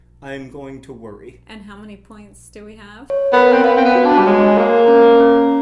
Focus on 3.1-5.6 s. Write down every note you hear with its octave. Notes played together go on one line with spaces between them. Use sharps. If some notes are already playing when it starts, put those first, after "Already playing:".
Already playing: C#5
B3 A#4
C4
B3 F5
C4
B3
F#4
D4
G3
G#3 C#5
A#3 A#4
C#4
C#4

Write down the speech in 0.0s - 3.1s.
I'm going to worry. and how many points do we have?